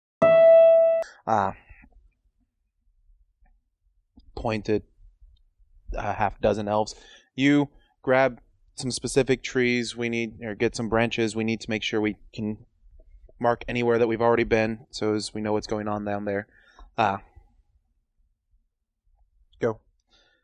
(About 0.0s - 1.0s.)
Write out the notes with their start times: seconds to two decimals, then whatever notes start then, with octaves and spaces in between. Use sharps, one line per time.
0.22 E5